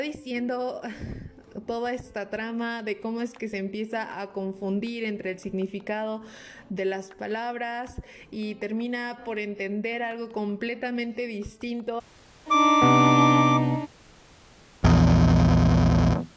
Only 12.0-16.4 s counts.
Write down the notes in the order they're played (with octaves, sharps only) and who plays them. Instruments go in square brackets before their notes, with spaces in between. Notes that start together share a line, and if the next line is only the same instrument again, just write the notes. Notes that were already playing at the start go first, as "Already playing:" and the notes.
[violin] D4 D#4 [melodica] D6
[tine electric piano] C3 B3
[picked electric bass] A#1 E2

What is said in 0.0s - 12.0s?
diciendo toda esta trama de cómo es que se empieza a confundir entre el significado de las palabras y termina por entender algo completamente distinto